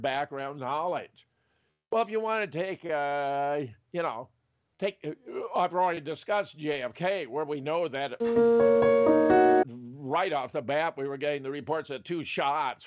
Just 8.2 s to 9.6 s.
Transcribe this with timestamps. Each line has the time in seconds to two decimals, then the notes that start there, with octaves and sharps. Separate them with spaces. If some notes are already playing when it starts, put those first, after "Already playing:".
Already playing: A#3
8.36 A#3
8.60 C#5
8.82 C#5
9.06 D#4
9.30 F#4